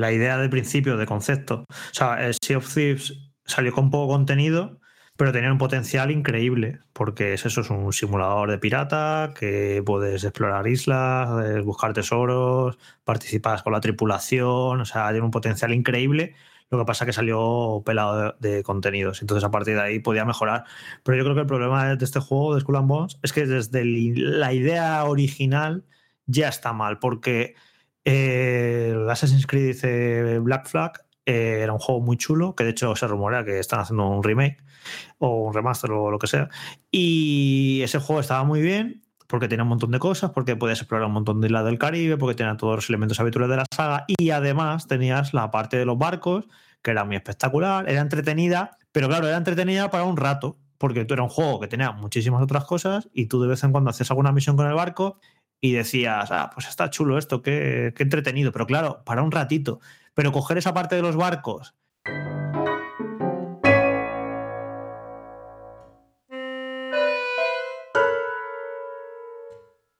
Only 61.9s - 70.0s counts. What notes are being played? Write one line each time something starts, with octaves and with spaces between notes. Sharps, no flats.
G1 G6 B6
G1
E4 F4 G#4 D#5 F#5
B5 C#6 D#6 F#6 A#6
A3
F3 F#3 C4 G4
A1 C#5 B6 D#7
C4
B4 D5
C5 E5
A4 A#4 C#5 B5 F6 F#6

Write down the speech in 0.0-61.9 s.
la idea del principio, de concepto. O sea, el Sea of Thieves salió con poco contenido, pero tenía un potencial increíble, porque es eso, es un simulador de pirata, que puedes explorar islas, eh, buscar tesoros, participas con la tripulación, o sea, tiene un potencial increíble. Lo que pasa es que salió pelado de, contenidos, entonces a partir de ahí podía mejorar. Pero yo creo que el problema de este juego, de Skull and Bones, es que desde la idea original ya está mal, porque eh, el Assassin's Creed eh, Black Flag eh, era un juego muy chulo, que de hecho se rumorea que están haciendo un remake o un remaster o lo que sea. Y ese juego estaba muy bien porque tenía un montón de cosas, porque podías explorar un montón de islas del Caribe, porque tenía todos los elementos habituales de la saga y además tenías la parte de los barcos, que era muy espectacular, era entretenida, pero claro, era entretenida para un rato, porque tú era un juego que tenía muchísimas otras cosas y tú de vez en cuando hacías alguna misión con el barco y decías, ah, pues está chulo esto, qué, qué entretenido, pero claro, para un ratito. Pero coger esa parte de los barcos